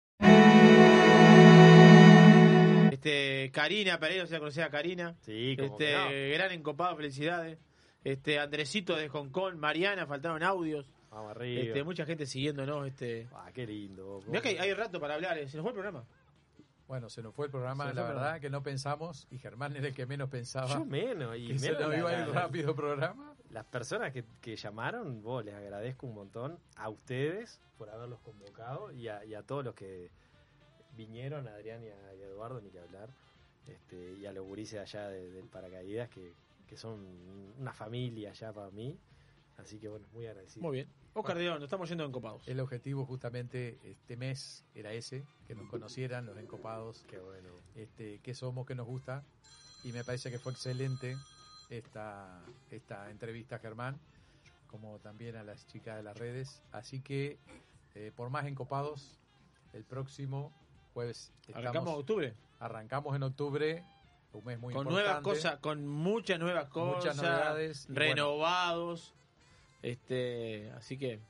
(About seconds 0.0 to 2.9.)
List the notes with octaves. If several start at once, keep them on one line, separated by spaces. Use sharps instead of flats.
E3 G#3 A3 F#4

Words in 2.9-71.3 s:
Este, Karina Pereira, si la conocía a Karina. Sí, como Este, que no. gran encopado, felicidades. Este, Andresito de Hong Kong, Mariana, faltaron audios. Vamos arriba. Este, mucha gente siguiéndonos. Este. Ah, qué lindo. Mirá que hay, hay rato para hablar, eh. se nos fue el programa. Bueno, se nos fue el programa, la verdad programa. que no pensamos, y Germán era el que menos pensaba. Yo menos, y que se nos la- iba a ir rápido el programa. Las personas que, que llamaron, vos les agradezco un montón a ustedes por haberlos convocado y a, y a todos los que vinieron, a Adrián y a, y a Eduardo, ni que hablar, este, y a los gurises allá de- del paracaídas, que, que son una familia ya para mí. Así que bueno, muy agradecido. Muy bien. Oscar Bueno. Dion, nos estamos yendo encopados. El objetivo justamente este mes era ese, que nos conocieran los encopados, Qué bueno. este, qué somos, qué nos gusta. Y me parece que fue excelente esta, esta entrevista, Germán, como también a las chicas de las redes. Así que, eh, por más encopados, el próximo jueves Arrancamos en octubre. Arrancamos en octubre, un mes muy con importante. nuevas cosas, con muchas nuevas cosas, Muchas novedades renovados. Este, así que.